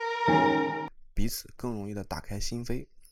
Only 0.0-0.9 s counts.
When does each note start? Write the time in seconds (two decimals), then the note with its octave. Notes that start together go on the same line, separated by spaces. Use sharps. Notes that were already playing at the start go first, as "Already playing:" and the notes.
Already playing: A#4
0.28 D#3 G#3 C#4 G#4